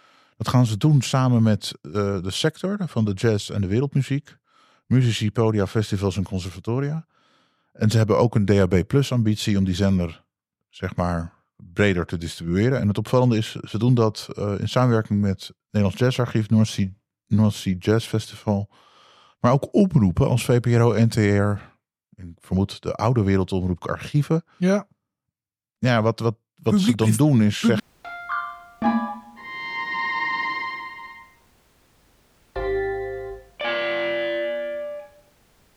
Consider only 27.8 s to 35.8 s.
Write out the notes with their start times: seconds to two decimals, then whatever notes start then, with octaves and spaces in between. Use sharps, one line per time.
28.05 F5
28.29 C6 D6 F6
28.82 A3 A#3 D5 G#5 B5
29.43 A#5 C6
32.55 G#1 G4 C5 F5 A6 B6
33.61 D5 G#5